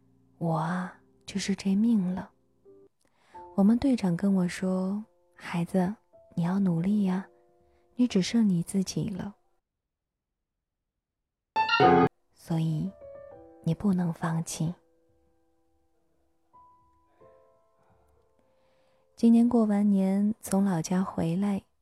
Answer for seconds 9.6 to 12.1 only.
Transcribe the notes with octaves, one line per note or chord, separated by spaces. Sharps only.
A5
A#5 F6
F2 C#3 F3 G#4 F#5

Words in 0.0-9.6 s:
：“我啊，就是这命了。”我们队长跟我说：“孩子。”你要努力呀，你只剩你自己了，